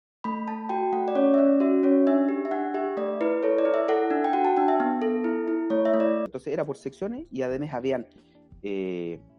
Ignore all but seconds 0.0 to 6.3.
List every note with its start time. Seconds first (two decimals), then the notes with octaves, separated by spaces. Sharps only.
0.24 A3 B5
0.48 A3 A5
0.69 F#4 G5
0.93 A3 F#5
1.08 D5
1.15 C#4 C#5
1.34 E5
1.38 C#4 D5
1.60 F#4 E5
1.83 C#4 C#5
2.07 D4 E5
2.29 G4
2.45 E5
2.51 D4 F#5
2.74 G4 E5
2.97 A3 D5
3.21 E4 B4
3.43 A4 C#5
3.58 D5
3.65 E4
3.74 E5
3.88 A4 F#5
4.10 D4
4.24 G5
4.33 F#4 F#5
4.45 A5
4.57 D4 G5
4.68 E5
4.80 B3
5.02 A4
5.24 E4
5.48 E4
5.70 A3 C#5
5.85 E5
5.94 A3
6.00 D5